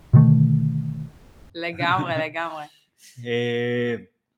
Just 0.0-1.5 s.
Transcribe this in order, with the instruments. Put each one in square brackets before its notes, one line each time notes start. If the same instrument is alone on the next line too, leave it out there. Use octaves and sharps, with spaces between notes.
[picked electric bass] B2 D3 D#3 A3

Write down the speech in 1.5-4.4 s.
לגמרי, לגמרי. אה,